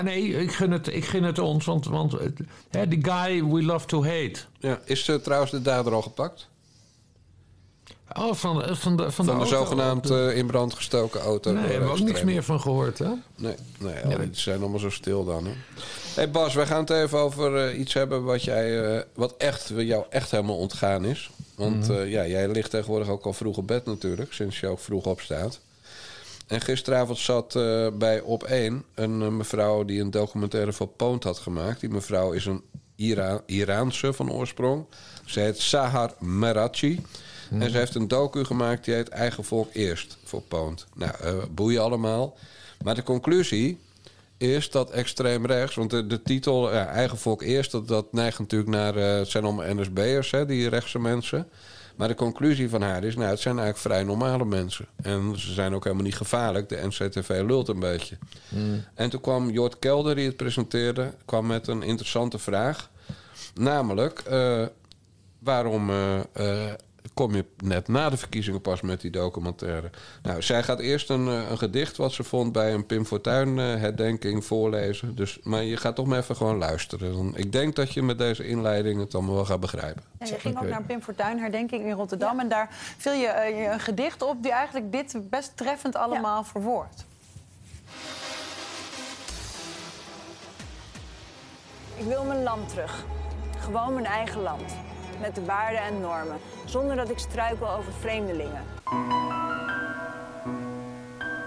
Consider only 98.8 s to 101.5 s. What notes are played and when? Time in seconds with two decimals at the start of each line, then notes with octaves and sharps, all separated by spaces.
98.87 C6
98.92 B2 B5
99.11 B5
99.31 E6
99.49 F6
99.69 G6
100.45 B2
101.21 G6